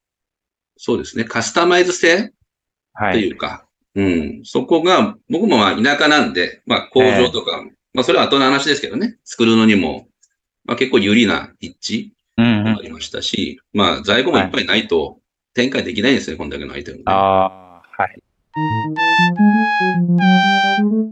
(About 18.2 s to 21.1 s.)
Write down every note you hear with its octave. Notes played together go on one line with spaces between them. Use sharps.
D#3 A#5
A2
D#3
E3 A5
F3
G#3 G#5
A3
F#3
F3
F3
F#3 G5
G3
G3
G#3
A3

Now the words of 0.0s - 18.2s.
そうですね、カスタマイズ性とはい。いうか、うん、そこが、僕もまあ田舎なんで、まあ工場とか、まあそれは後の話ですけどね、作るのにも、まあ結構有利な立地うんうん。もあ。りましたし、まあ在庫もいっぱいないと展開できないんですね、こんだけのアイテムで。ああ、はい。